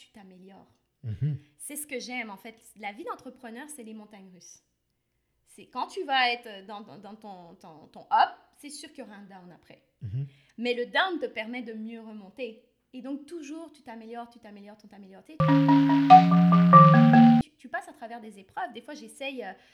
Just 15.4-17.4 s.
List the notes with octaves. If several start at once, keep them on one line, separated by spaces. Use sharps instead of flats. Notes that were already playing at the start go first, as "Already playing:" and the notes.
Already playing: D#3
C#4
C#4
C#4
F3 F#5
F3
F3
D#3
A#3
A#3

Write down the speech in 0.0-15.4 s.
tu t'améliores. Mhm. C'est ce que j'aime en fait. La vie d'entrepreneur, c'est les montagnes russes. C'est quand tu vas être dans, dans- dans ton, ton, ton up, c'est sûr qu'il y aura un down après. Mhm. Mais le down te permet de mieux remonter. Et donc, toujours, tu t'améliores, tu t'améliores, tu t'améliores.